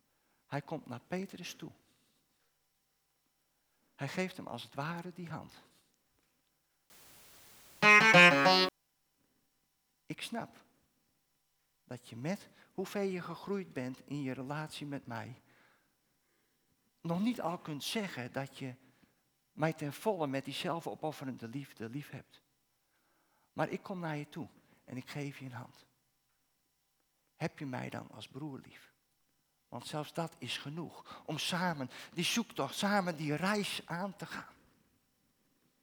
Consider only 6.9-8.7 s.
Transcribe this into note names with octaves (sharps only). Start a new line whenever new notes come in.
G#3
A3
F3
C#3
F#3